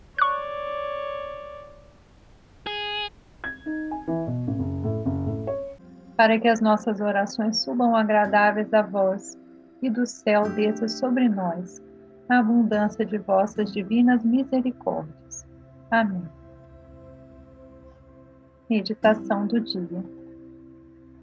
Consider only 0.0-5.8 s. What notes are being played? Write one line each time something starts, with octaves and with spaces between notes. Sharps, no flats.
C#5 D5 C#6 F#6
G#4
G#6
D#4
G#5
E3
B2
A1
F#1
A2
F#1
A2
C#5